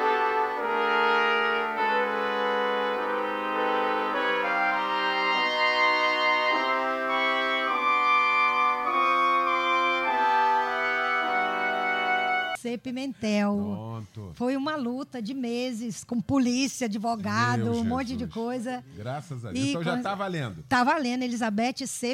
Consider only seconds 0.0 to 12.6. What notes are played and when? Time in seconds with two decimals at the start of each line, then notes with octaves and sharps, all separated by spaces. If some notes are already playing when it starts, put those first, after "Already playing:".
Already playing: B3 D4 F#4 G4 A4
0.58 A3 D4 F#4 G#4 A#4
1.77 G#3 C#4 F#4 A4 B4
2.06 A4 B4
2.95 G#3 C4 D#4 G4
3.55 A4 B4
4.13 G3 C4 D#4 G4 B4 C#5
4.43 F5 G5
4.73 A#5 C6
5.32 B3 D#4 F#4
6.50 C4 E4 G4
7.10 B5 C#6
7.68 B3 D4 F#4 C6 D6
8.86 C4 F4 C#6 D#6
9.46 C6 D6
10.05 B3 E4 G4 G5 A5
10.64 E5 F#5
11.23 G3 B3 D#4 F#4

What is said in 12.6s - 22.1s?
C. Pimentel. Pronto. Foi uma luta de meses com polícia, advogado, meu um Jesus. monte de coisa. Graças a Deus. E então já está valendo. Está valendo. Elizabeth C.